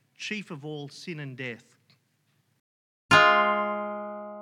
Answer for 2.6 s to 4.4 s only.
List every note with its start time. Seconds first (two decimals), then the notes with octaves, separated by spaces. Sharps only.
3.11 G#3 F4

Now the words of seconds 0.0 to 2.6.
chief of all sin and death.